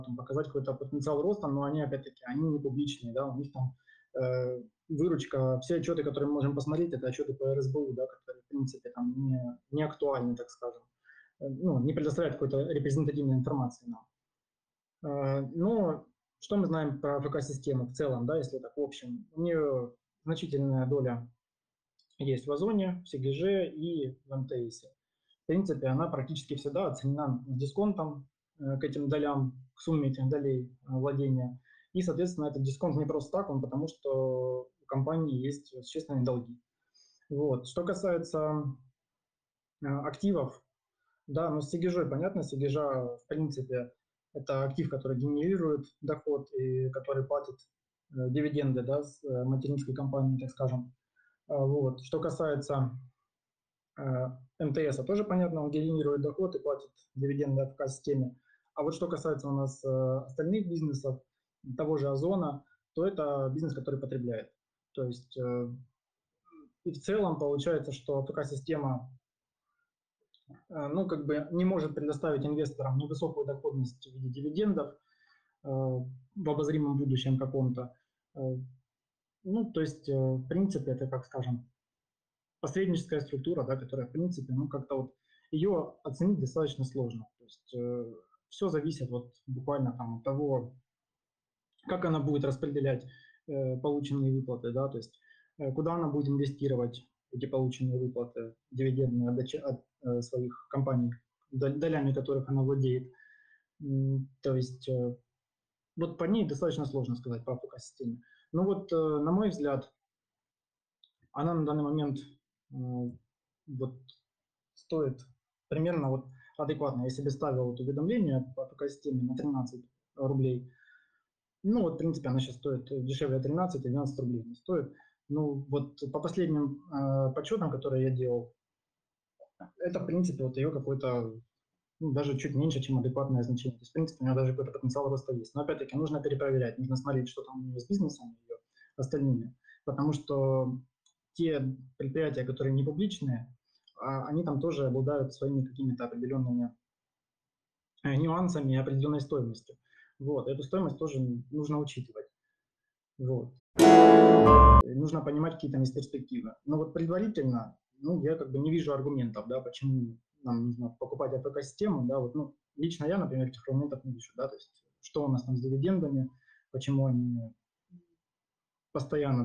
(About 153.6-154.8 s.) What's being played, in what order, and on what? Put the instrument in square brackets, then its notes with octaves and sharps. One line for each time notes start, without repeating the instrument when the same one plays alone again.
[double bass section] E3 G#3 [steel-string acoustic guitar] A3 C#4 [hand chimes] E4 F4 F#5
[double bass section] C2 A2 [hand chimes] D5 C6 D6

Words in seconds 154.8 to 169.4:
нужно понимать какие-то перспективы. Но вот предварительно, ну, я как бы не вижу аргументов, да, почему нам нужно покупать АПК-систему, да, вот, ну, лично я, например, этих аргументов не вижу, да, то есть что у нас там с дивидендами, почему они постоянно,